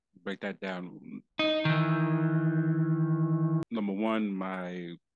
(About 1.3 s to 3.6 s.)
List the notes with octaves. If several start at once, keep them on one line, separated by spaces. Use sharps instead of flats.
D#4
D#3 E3